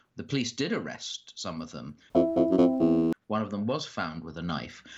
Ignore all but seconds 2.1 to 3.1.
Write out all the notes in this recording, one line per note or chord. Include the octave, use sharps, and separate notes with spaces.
F2 E4
F2 E4
F#2
F2 C4
E2 E4